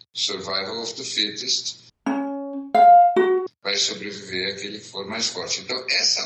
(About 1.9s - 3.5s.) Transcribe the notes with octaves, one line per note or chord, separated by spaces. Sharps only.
C#4
F5
F#4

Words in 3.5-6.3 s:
vai sobreviver aquele que for mais forte. Então, essa